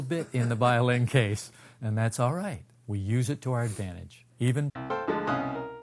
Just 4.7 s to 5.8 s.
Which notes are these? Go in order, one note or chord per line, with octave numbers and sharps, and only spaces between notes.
C2
A4 C5 F5 G5
D2 D3 F3 G#3
C2 B2 C#4 F5 D#6 F#6
A#4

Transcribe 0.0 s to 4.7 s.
bit in the violin case, and that's all right. We use it to our advantage. Even